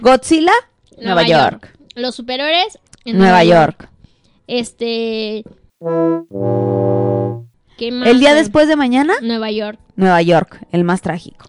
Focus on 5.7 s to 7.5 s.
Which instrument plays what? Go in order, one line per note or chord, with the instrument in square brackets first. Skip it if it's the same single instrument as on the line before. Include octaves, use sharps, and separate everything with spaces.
[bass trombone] E3 [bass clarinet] E4
[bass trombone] G2 [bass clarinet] A#2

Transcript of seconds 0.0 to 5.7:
Godzilla, Nueva, York. Los superhéroes en Nueva York. Este.